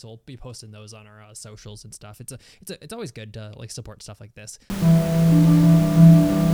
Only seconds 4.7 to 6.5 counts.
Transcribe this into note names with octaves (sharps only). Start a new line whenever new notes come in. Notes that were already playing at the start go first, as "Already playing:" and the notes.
Already playing: G3
E3
G3
G3
D4
D4
E3
G3
E3
D4
G3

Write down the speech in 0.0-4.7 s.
So, we'll be posting those on our uh, socials and stuff. It's, a, it's, a, it's always good to like support stuff like this.